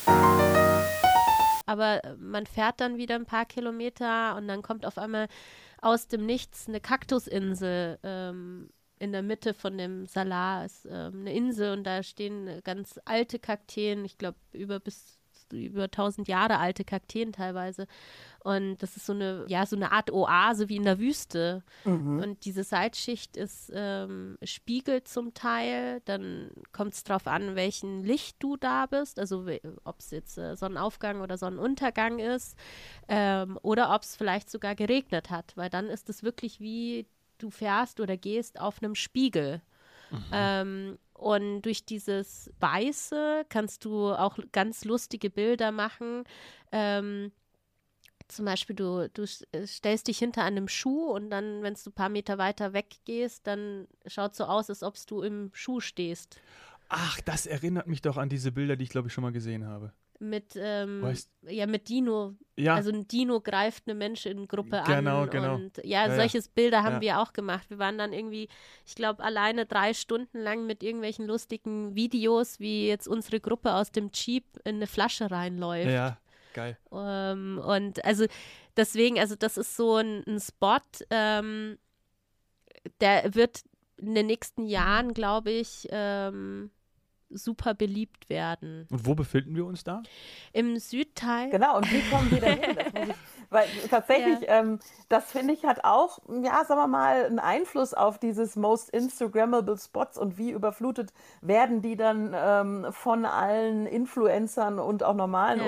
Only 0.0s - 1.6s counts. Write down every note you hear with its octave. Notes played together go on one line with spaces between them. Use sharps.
F#2 D#3 F#3 A#3 A#5
C6
D5
D#5
F#5
A#5
A5
A5